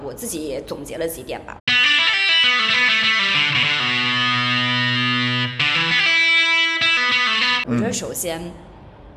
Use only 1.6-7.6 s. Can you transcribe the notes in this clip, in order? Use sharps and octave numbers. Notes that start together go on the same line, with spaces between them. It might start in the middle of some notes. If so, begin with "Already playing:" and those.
B3
D4
E4
A4
G4
E4
B3
A3
A3
B3
A3
A3
G3
D3
B2
D3
B2
D3
E3
B3
G4
E4
E4
B3
B3
A3
B3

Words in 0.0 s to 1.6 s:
我自己也总结了几点吧。